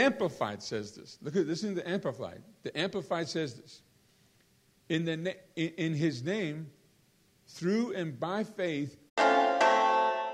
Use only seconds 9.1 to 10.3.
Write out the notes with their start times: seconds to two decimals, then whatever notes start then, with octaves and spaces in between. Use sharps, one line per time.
9.18 A3 C4 C#4 F4
9.60 F#3 A3 C4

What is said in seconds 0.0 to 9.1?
Amplified says this. Look at this in the Amplified. The Amplified says this. In, the in his name, through and by faith